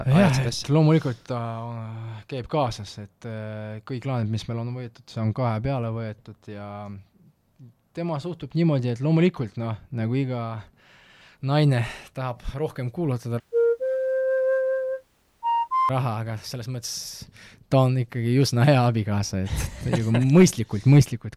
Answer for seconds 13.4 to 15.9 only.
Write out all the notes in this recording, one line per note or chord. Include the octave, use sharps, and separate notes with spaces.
A#4
C5
A#5
C6